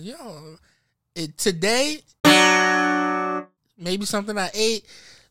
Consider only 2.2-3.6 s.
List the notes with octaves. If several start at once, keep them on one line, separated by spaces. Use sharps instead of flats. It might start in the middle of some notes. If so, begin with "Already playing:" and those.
F#3 D4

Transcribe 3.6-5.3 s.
maybe something I ate